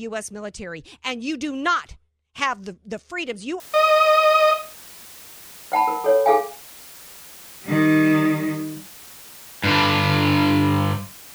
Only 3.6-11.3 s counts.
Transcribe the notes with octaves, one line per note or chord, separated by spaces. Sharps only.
D#5
C5 F#5 A5 B5
A#4
A4 C#5
G#4 A4 F5 G#5
D#3 G3
G2 D3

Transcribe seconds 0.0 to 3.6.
U.S. military and you do not have the, the freedoms. You